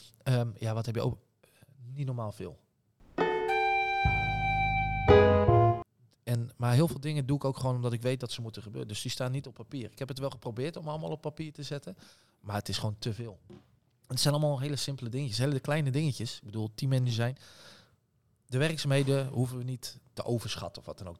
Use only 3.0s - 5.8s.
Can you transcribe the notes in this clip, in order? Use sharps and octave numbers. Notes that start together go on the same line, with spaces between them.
F#4 A4
G5
G#1 B2
F#2 G#3 C4 G#4 B4
A2 F4